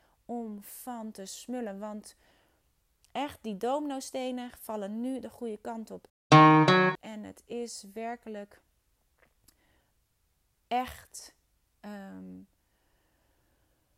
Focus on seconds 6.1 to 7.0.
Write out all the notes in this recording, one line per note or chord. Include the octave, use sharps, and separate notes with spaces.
D#3
F#3